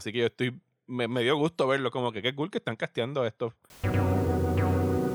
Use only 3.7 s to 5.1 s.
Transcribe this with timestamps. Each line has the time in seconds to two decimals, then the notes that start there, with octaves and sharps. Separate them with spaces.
3.84 G2 C3 D#3 F#3 B3
3.94 G2
4.03 F#2
4.14 G2
4.24 F2
4.57 G2
4.62 F#2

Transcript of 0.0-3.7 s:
Así que yo estoy. Me, me dio gusto verlo, como que qué cool que están casteando a estos.